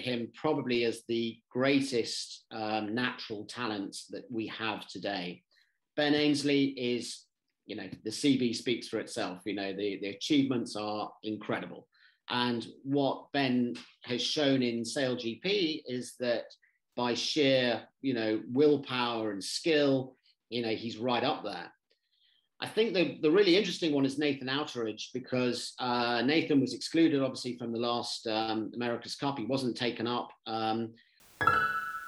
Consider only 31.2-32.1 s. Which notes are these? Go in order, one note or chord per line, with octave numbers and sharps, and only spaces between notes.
G#6
E6
F#6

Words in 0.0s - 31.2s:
him probably as the greatest um, natural talent that we have today. Ben Ainslie is you know, the CV speaks for itself. You know, the, the achievements are incredible. And what Ben has shown in SailGP is that by sheer, you know, willpower and skill, you know, he's right up there. I think the, the really interesting one is Nathan Outteridge because uh, Nathan was excluded, obviously, from the last um, America's Cup. He wasn't taken up um,